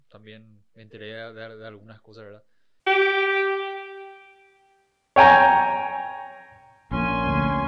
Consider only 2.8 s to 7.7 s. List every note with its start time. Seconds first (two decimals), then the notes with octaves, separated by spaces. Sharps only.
2.87 G4
5.16 C#5 G5 G#5 A#5
6.91 A#1 A#2 A#3 C#4 G#5 C6
7.27 D2